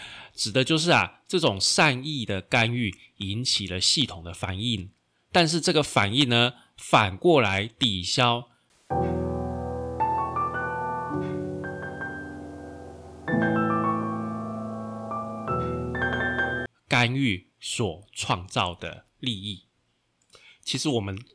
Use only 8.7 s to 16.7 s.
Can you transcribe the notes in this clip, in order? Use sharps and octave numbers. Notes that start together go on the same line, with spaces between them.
E2 B2 F#3 G5
A5
C#6
D6
F#6
G2 D3 F#3
G6
G6
G6
A2 E3 A6
G6
E6
D6
C#6
C#6
D6
E2 B2 F#3 E6
A6
G6
G6
A6
G6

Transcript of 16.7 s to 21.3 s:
干预所创造的利益。其实我们